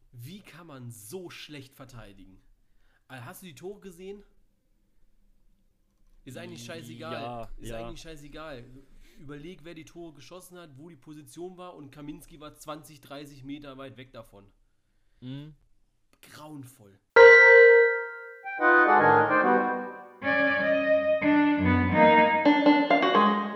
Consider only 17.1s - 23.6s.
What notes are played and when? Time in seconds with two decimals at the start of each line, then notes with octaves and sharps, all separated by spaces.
17.16 A#4 C5 F6 G6 B6
18.45 G5
18.60 D#4 F4 B4 D#5 F#5
18.87 G#3 F#4 G#4 A4 D5 F#5
18.99 A2 D#3 D4 A#4 D#5 G#5
19.29 D#4 C5 D5 G5
19.42 G3 B3 F#4
20.22 C#4 D5
20.61 D#5
21.21 D4
21.60 F#2 B3
21.93 A#3 D#4
22.45 D4
22.66 D4
22.90 F5
23.02 F#4
23.15 G#3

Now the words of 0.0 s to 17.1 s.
wie kann man so schlecht verteidigen? Also hast du die Tore gesehen? Ist eigentlich scheißegal. Ja, ist ja. eigentlich scheißegal. Überleg, wer die Tore geschossen hat, wo die Position war und Kaminski war 20, 30 Meter weit weg davon. Mhm. Grauenvoll.